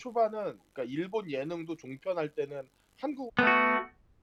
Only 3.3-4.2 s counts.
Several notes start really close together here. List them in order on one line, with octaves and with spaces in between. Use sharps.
B3 A3 F#4